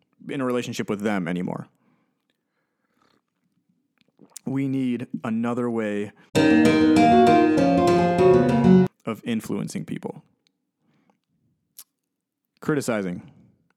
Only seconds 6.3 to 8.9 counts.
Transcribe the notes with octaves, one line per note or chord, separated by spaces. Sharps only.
D#3 C#4
A#3
D#3 G#3
B3
A#3 G#4
F#4
D#3 F4
F3 C#4
F4
F3
G#4
C#3 F#4
B3
C#3 A#3
F#3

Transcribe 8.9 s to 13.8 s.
of influencing people. Criticizing,